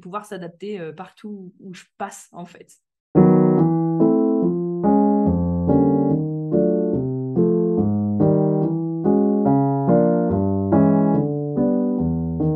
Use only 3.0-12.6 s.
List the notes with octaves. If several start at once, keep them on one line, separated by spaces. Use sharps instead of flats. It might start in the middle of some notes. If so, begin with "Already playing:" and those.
D#3 F#3 B3
E3
A3 C4 E4
F3
G#3 C#4
F2
D3 G3 A#3 C#4
D#3
F#3 A3 D4 F4
C3
F3 A3
G#2
D#3 G3
E3
G#3 C#4 F#4
C#3
F3 A#3 D4 F4
G2
E3 G#3 C#4 E4
D3
G3 B3 D4
E2
D#3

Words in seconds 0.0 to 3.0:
pouvoir s'adapter euh, partout où je passe, en fait.